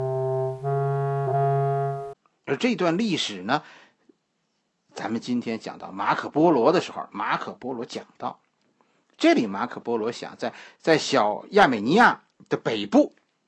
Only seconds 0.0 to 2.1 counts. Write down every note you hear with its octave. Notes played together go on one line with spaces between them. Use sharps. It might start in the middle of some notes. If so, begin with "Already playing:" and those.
Already playing: C3
C#3
C3
C#3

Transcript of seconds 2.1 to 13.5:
而这段历史呢？咱们今天讲到马可波罗的时候，马可波罗讲到，这里马可波罗想在在小亚美尼亚的北部，